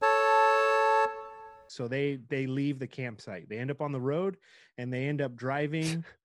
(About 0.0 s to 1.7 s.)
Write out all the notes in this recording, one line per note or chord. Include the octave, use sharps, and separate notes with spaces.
A4 C#5 A5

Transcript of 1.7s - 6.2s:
So they they leave the campsite. They end up on the road, and they end up driving.